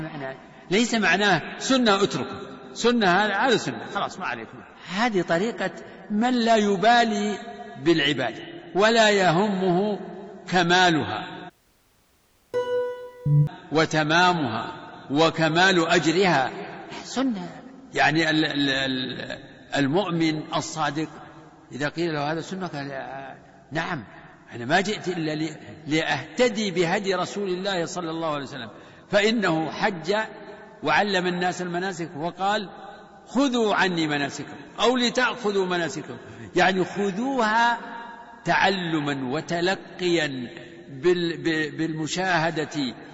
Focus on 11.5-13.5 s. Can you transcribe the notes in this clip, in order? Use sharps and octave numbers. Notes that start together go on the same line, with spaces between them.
B4
D3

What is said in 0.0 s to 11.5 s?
معناه ليس معناه سنة أتركه. سنة هذا هذا سنة خلاص ما عليكم. هذه طريقة من لا يبالي بالعبادة. ولا يهمه كمالها